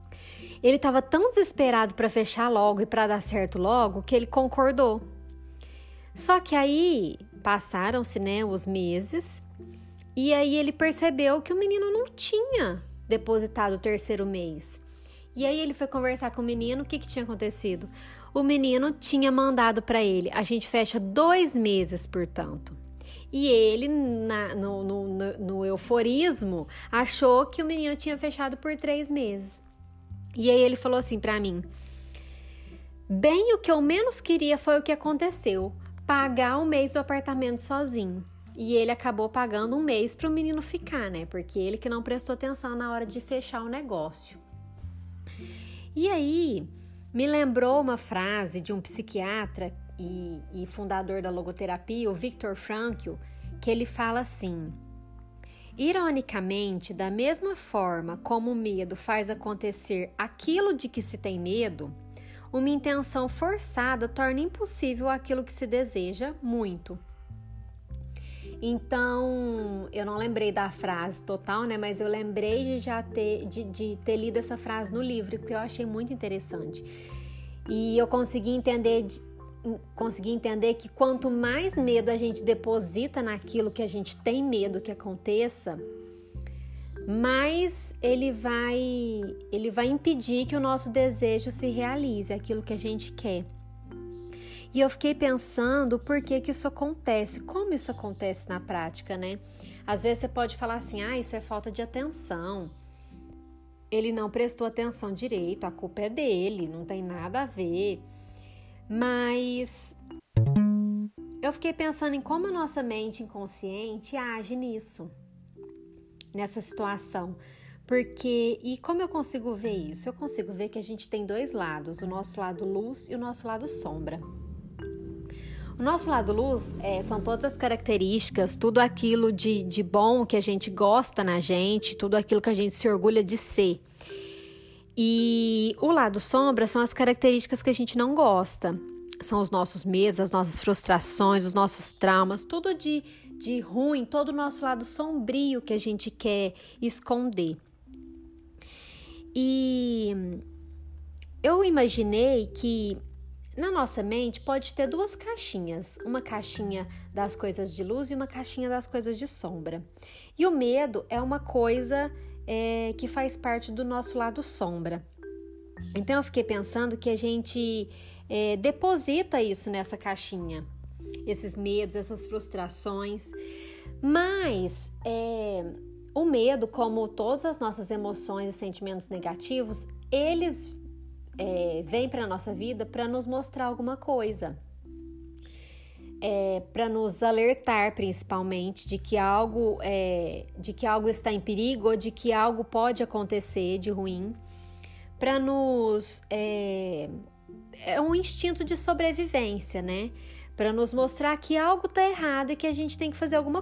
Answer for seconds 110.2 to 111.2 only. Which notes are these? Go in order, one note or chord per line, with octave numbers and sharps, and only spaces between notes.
A2
C#3
G#3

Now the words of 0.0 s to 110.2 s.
Ele estava tão desesperado para fechar logo e para dar certo logo que ele concordou. Só que aí passaram-se né, os meses e aí ele percebeu que o menino não tinha depositado o terceiro mês. E aí ele foi conversar com o menino, o que, que tinha acontecido? O menino tinha mandado para ele, a gente fecha dois meses, portanto. E ele, na, no, no, no, no euforismo, achou que o menino tinha fechado por três meses. E aí ele falou assim para mim: Bem, o que eu menos queria foi o que aconteceu: pagar o mês do apartamento sozinho. E ele acabou pagando um mês para o menino ficar, né? Porque ele que não prestou atenção na hora de fechar o negócio. E aí, me lembrou uma frase de um psiquiatra e, e fundador da logoterapia, o Viktor Frankl, que ele fala assim: Ironicamente, da mesma forma como o medo faz acontecer aquilo de que se tem medo, uma intenção forçada torna impossível aquilo que se deseja muito. Então, eu não lembrei da frase total, né? Mas eu lembrei de já ter, de, de ter lido essa frase no livro, que eu achei muito interessante. E eu consegui entender, consegui entender que quanto mais medo a gente deposita naquilo que a gente tem medo que aconteça, mais ele vai, ele vai impedir que o nosso desejo se realize, aquilo que a gente quer. E eu fiquei pensando por que, que isso acontece, como isso acontece na prática, né? Às vezes você pode falar assim, ah, isso é falta de atenção. Ele não prestou atenção direito, a culpa é dele, não tem nada a ver. Mas